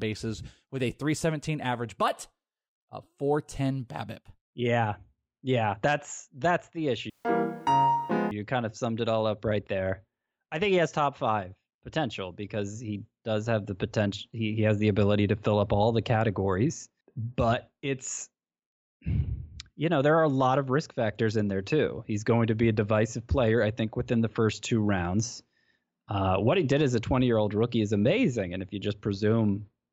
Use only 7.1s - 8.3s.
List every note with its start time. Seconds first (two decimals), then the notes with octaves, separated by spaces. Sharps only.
7.25 E3 G3 A#3
7.67 C#3 A#5
8.09 F3 G#3 B3